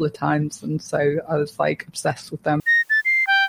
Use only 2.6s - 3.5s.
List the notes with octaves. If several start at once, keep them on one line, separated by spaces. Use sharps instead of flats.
A#6
A6
C7
G5